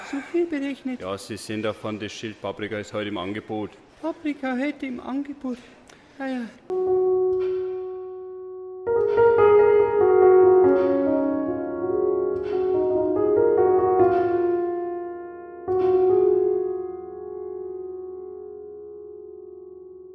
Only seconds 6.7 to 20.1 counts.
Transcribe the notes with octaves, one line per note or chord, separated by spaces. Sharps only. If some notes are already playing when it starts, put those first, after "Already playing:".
Already playing: F#4
F#4
A#4
G#4
A#4
G#4
A#4
G#4
F#4
F#4
F4
C#4
D#4
F4
F#4
G#4
G#4
F#4
D#4
D#4
F4
G#4
A#4
F#4
F#4
F4
F#4
F4
F#4
G#4